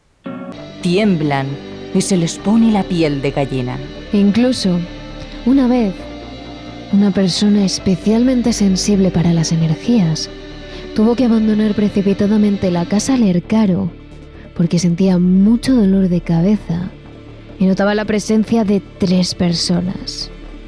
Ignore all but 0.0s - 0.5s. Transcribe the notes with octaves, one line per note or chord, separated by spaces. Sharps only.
B2 F#3 C#4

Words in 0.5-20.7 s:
tiemblan y se les pone la piel de gallina. Incluso, una vez, una persona especialmente sensible para las energías tuvo que abandonar precipitadamente la casa Lercaro porque sentía mucho dolor de cabeza y notaba la presencia de tres personas.